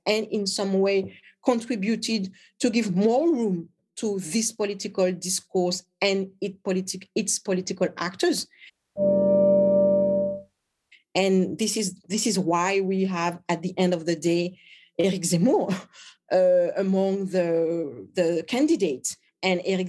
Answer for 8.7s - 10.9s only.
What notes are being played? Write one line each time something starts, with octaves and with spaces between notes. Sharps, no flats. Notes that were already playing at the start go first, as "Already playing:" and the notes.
F#1 G3 A#4 D5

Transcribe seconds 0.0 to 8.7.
and in some way contributed to give more room to this political discourse and it politic, its political actors.